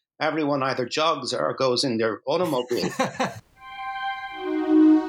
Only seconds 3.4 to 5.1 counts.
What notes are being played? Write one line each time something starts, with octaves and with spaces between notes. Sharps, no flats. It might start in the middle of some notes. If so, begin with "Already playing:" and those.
G5 C6
D#4 F#4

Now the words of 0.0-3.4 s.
everyone either jogs or goes in their automobile.